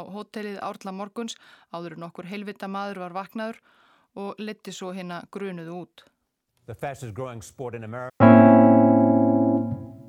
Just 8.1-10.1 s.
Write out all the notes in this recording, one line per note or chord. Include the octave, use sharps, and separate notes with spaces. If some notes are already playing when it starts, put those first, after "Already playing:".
A2 A#3 C4 C#4 E4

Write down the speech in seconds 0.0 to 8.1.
hotellið Árla Morguns áður en okkur heilvita maður var vaknaður og leti svo hérna grunuðu út.